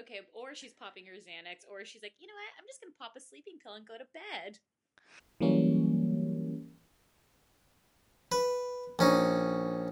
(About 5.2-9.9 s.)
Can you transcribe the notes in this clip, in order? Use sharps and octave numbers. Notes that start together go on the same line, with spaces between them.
E3 F#3 G3 A#3 C#4
B4
A#1 C#4 D#4